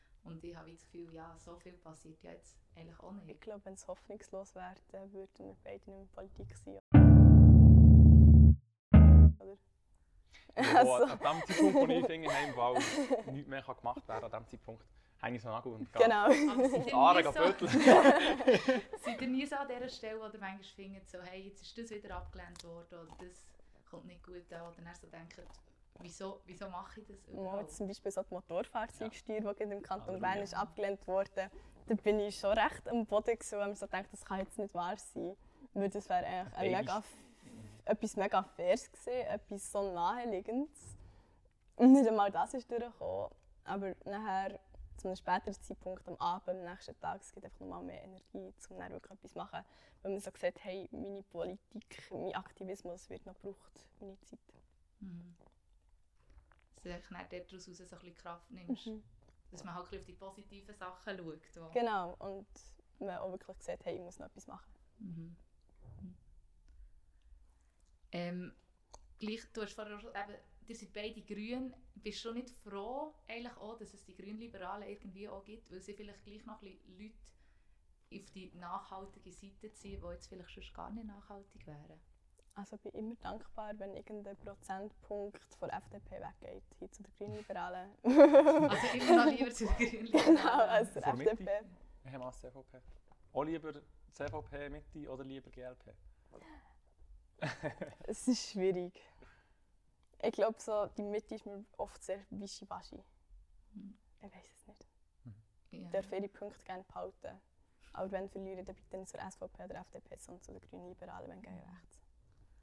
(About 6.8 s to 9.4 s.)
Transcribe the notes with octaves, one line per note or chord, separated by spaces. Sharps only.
D#2 A2 C#3 D4
D#2 G#3